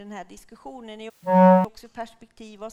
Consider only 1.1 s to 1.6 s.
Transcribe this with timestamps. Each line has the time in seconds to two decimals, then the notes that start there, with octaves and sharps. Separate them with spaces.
1.26 F#3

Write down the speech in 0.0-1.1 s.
den här diskussionen är